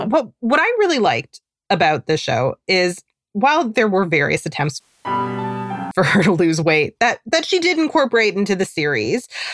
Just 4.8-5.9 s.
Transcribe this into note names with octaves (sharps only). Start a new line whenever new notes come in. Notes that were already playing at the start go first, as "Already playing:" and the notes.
B2 G3 B5
A5
C#3 F#3 G5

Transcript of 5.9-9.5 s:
for her to lose weight that that she did incorporate into the series,